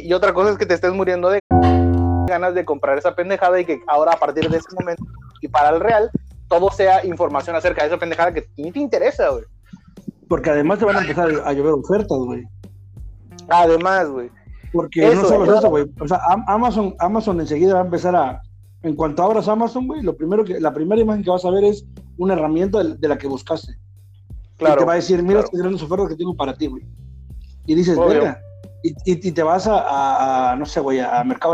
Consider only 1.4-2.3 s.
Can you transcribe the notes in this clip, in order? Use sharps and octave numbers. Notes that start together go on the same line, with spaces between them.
F2 F#5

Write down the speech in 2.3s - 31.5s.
ganas de comprar esa pendejada y que ahora a partir de ese momento y para el real todo sea información acerca de esa pendejada que ni te interesa, güey. Porque además te van a empezar a llover ofertas, güey. Además, güey. Porque no solo eso, güey. O sea, Amazon, Amazon enseguida va a empezar a. En cuanto abras Amazon, güey, lo primero que, la primera imagen que vas a ver es una herramienta de, la que buscaste. Claro. Y te va a decir, mira estas grandes ofertas que tengo para ti, güey. Y dices, venga, y, y, te vas a, no sé, güey, a Mercado